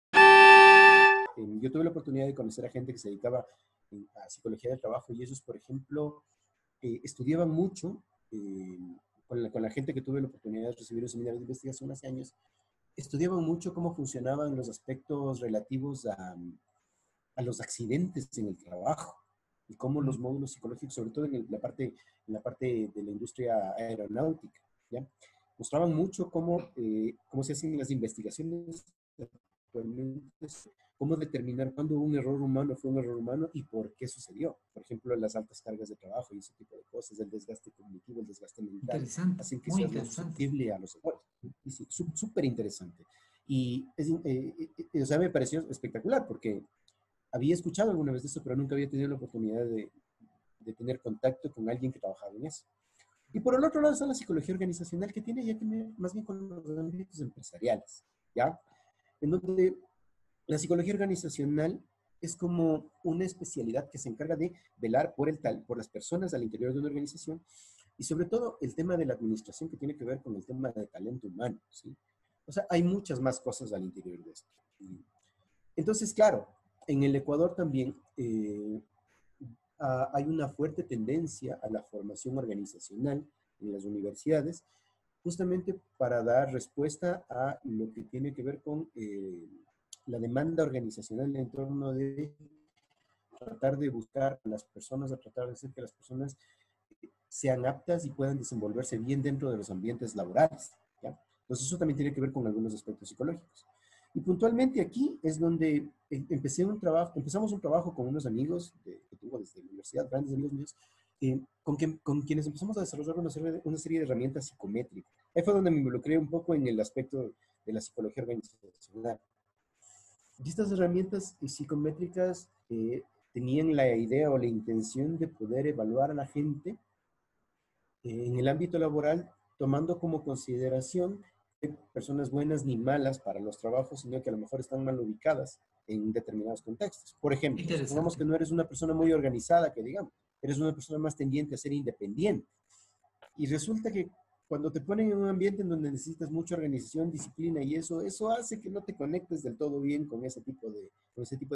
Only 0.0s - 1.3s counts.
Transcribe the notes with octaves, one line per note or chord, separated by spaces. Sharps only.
G4 A5